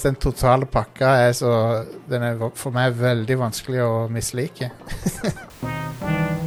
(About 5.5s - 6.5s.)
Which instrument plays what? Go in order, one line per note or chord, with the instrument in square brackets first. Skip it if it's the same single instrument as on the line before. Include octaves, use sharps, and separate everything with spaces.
[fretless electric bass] D#2 D#3 C4 [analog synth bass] B2 [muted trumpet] D#4
[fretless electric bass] C2 G2 [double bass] D#3 E3 [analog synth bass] G3 [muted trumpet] D4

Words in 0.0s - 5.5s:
den totale pakka er så Den er for meg veldig vanskelig å mislike.